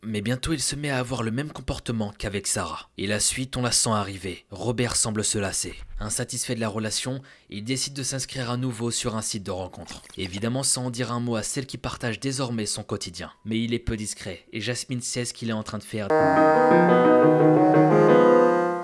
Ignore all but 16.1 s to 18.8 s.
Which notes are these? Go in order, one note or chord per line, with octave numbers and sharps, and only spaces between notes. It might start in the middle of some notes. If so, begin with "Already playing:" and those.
Already playing: D#3
F#2
D#4
B3
F3
B2 B3
D#4
D#3
D#3
D#3 F#3
D#3 F#3
F3 G#3
F3 B3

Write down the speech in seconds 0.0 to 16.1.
Mais bientôt il se met à avoir le même comportement qu'avec Sarah. Et la suite, on la sent arriver. Robert semble se lasser. Insatisfait de la relation, il décide de s'inscrire à nouveau sur un site de rencontre. Évidemment sans en dire un mot à celle qui partage désormais son quotidien. Mais il est peu discret, et Jasmine sait ce qu'il est en train de faire